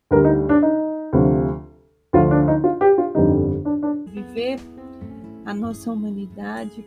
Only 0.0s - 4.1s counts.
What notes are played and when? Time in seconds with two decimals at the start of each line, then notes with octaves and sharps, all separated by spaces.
0.11 D2 D3 G3 A#4
0.25 D#4
0.49 D4
0.62 D#4
1.13 D2 C3 F3
2.13 D2 D3 F3 F4
2.31 D4
2.48 D#4
2.64 F4
2.81 G4
2.98 F4
3.15 G1 F2 D3 G3 D#4
3.65 D4
3.83 D4